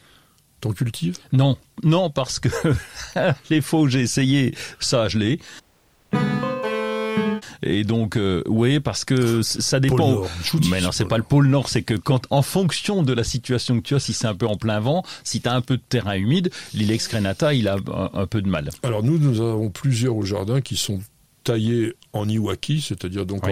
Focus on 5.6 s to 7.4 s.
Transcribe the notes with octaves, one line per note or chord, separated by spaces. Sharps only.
C2 D3 G#3 B3
C5
A3
G#3